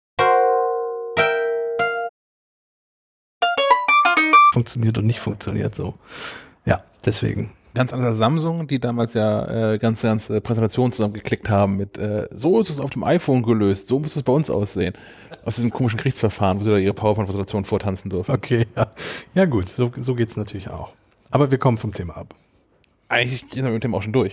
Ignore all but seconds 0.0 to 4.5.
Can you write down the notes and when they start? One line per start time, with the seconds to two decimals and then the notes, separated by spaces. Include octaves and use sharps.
0.19 F#4 A#4 C5
1.17 A#4 E5 G5
1.79 F5
3.42 F5
3.58 C#5
3.71 B5
3.88 D6
4.05 F4
4.17 D#4
4.33 D6